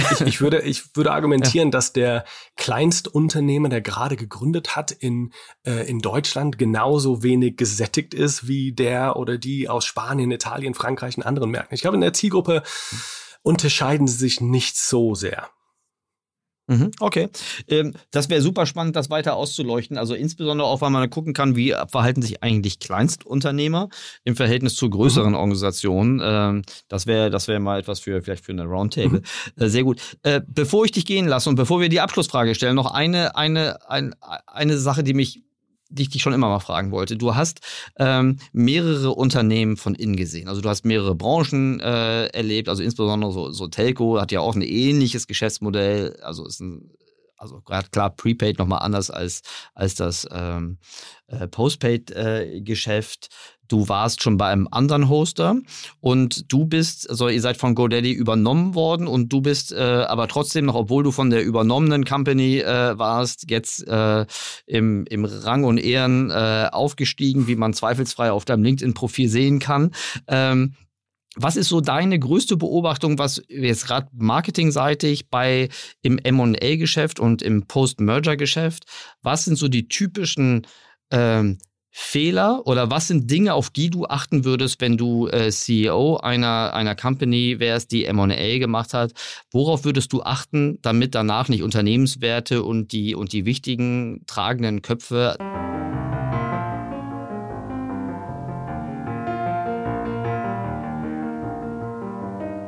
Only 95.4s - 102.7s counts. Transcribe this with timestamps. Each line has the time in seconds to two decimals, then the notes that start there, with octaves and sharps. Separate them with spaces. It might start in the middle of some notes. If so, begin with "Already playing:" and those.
Already playing: G3
95.54 F2
95.73 D#3
95.93 C2
96.12 C2
96.32 A#2
96.52 F3
96.71 A#1
96.91 C#4
97.11 A#2
97.30 G#3
97.50 G#1
97.70 C4
97.89 G2
98.08 F3
98.28 F1
98.48 F3
98.67 D#2
98.87 C#3
99.07 A#2
99.27 F4
99.46 F3
99.66 A#3
99.85 A#1
100.05 A#3
100.24 A#2
100.44 G3
100.64 D#2
100.83 D#2
101.03 D#3
101.22 A#3
101.42 A#1
101.62 A#3
101.81 A#2
102.02 G3
102.21 G2
102.40 D#4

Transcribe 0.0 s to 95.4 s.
ich, ich, würde, ich würde argumentieren, ja. dass der Kleinstunternehmer, der gerade gegründet hat in, äh, in Deutschland, genauso wenig gesättigt ist wie der oder die aus Spanien, Italien, Frankreich und anderen Märkten. Ich glaube, in der Zielgruppe unterscheiden sie sich nicht so sehr. Mhm, okay. Ähm, das wäre super spannend, das weiter auszuleuchten. Also insbesondere auch, weil man gucken kann, wie verhalten sich eigentlich Kleinstunternehmer im Verhältnis zu größeren mhm. Organisationen. Ähm, das wäre das wäre mal etwas für vielleicht für eine Roundtable. Mhm. Äh, sehr gut. Äh, bevor ich dich gehen lasse und bevor wir die Abschlussfrage stellen, noch eine, eine, ein, eine Sache, die mich die ich dich schon immer mal fragen wollte. Du hast ähm, mehrere Unternehmen von innen gesehen. Also du hast mehrere Branchen äh, erlebt, also insbesondere so, so Telco hat ja auch ein ähnliches Geschäftsmodell. Also ist ein also gerade klar Prepaid nochmal anders als, als das ähm, äh, Postpaid-Geschäft. Äh, du warst schon bei einem anderen Hoster und du bist, also ihr seid von GoDaddy übernommen worden und du bist äh, aber trotzdem noch, obwohl du von der übernommenen Company äh, warst, jetzt äh, im, im Rang und Ehren äh, aufgestiegen, wie man zweifelsfrei auf deinem LinkedIn-Profil sehen kann. Ähm, was ist so deine größte Beobachtung, was jetzt gerade marketingseitig bei im M&A-Geschäft und im Post-Merger-Geschäft, was sind so die typischen ähm, Fehler oder was sind Dinge, auf die du achten würdest, wenn du äh, CEO einer, einer Company wärst, die M&A gemacht hat? Worauf würdest du achten, damit danach nicht Unternehmenswerte und die, und die wichtigen tragenden Köpfe